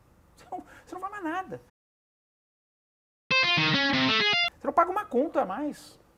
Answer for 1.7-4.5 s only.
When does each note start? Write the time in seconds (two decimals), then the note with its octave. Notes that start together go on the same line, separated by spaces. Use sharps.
3.32 C5
3.43 F4
3.57 D#3
3.75 C#4
3.93 C3
4.08 A3
4.20 G#4
4.33 F5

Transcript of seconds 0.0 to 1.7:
Você não, você não faz mais nada.